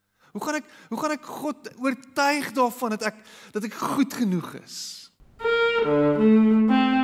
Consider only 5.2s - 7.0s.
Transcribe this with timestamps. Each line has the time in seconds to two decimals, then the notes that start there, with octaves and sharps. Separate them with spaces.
5.41 A#4
5.86 D3
6.18 A3
6.69 C4